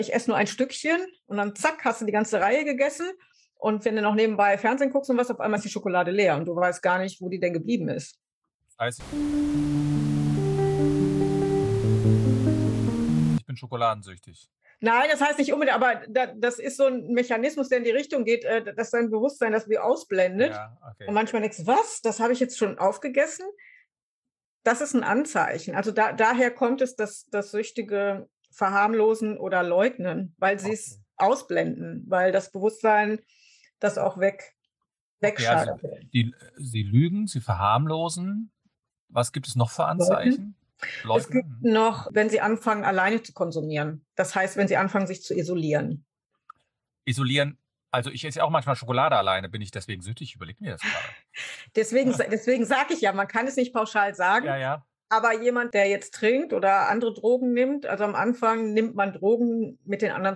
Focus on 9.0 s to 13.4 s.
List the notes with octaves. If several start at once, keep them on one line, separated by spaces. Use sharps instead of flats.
D4
D4
D3
D3
A3
D3
G4
G4
D4
F#3
G4
G4
A2
A2
A2
C4
D#4
A3
A#3
D#3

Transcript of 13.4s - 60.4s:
ich bin schokoladensüchtig. Nein, das heißt nicht unbedingt, aber das ist so ein Mechanismus, der in die Richtung geht, äh, dass dein Bewusstsein das wie ausblendet. Ja, okay. Und manchmal denkst du, was, das habe ich jetzt schon aufgegessen? Das ist ein Anzeichen. Also da, daher kommt es, dass das süchtige Verharmlosen oder Leugnen, weil sie es okay. ausblenden, weil das Bewusstsein das auch weg, wegschalten. Ja, also die, sie lügen, sie verharmlosen. Was gibt es noch für Anzeichen? Leuten? Es gibt noch, wenn sie anfangen, alleine zu konsumieren. Das heißt, wenn sie anfangen, sich zu isolieren. Isolieren, also ich esse ja auch manchmal Schokolade alleine, bin ich deswegen süchtig? Überleg mir das gerade. deswegen, deswegen sage ich ja, man kann es nicht pauschal sagen. Ja, ja. Aber jemand, der jetzt trinkt oder andere Drogen nimmt, also am Anfang nimmt man Drogen mit den anderen